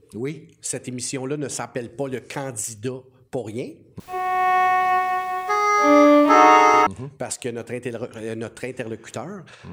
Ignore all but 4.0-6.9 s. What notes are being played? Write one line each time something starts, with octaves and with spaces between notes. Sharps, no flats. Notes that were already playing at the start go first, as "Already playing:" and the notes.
F#4
G#4
D4
D#4 F#4 G#4 A4